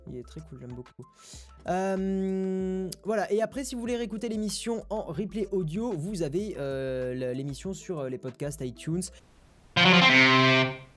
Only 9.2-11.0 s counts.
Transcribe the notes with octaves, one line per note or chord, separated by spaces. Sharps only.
F3
F#3
F3
C4
C3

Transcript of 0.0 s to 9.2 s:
Il est très cool, j'aime beaucoup. Euh, voilà, et après, si vous voulez réécouter l'émission en replay audio, vous avez l'émission sur les podcasts iTunes,